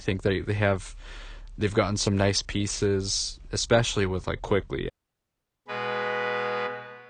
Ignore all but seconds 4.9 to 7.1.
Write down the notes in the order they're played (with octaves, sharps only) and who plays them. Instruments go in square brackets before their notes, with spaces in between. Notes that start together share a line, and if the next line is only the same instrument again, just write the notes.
[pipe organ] B2 G#3 B4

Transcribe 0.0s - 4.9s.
think they they have they've gotten some nice pieces, especially with like Quickley.